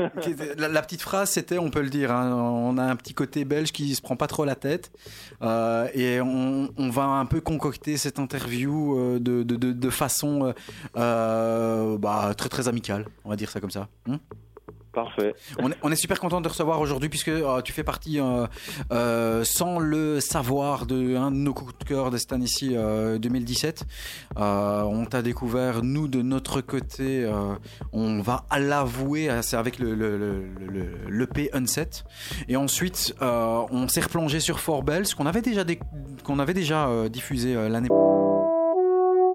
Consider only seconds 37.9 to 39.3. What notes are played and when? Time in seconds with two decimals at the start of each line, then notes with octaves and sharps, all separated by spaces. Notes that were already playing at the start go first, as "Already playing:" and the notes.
Already playing: G2 E3 G3 E4
38.74 F#4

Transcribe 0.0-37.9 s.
La, la petite phrase, c'était, on peut le dire, hein, on a un petit côté belge qui se prend pas trop la tête euh, et on, on va un peu concocter cette interview euh, de, de, de, de façon euh, bah, très très amicale, on va dire ça comme ça. Hmm Parfait. on, est, super content de recevoir aujourd'hui puisque euh, tu fais partie, euh, euh, sans le savoir, de un de nos coups de cœur de cette année-ci euh, 2017. Euh, on t'a découvert, nous de notre côté, on va l'avouer, c'est avec le, P Unset. Et ensuite, on s'est replongé sur Four Bells, qu'on avait déjà, avait déjà diffusé l'année